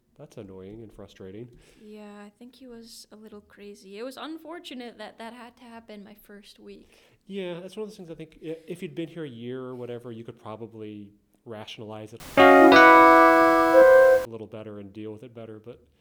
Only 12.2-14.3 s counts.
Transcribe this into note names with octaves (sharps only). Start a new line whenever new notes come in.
C#4 F#4 D#5 F5
E4
E4 B4 F#5 D6
C5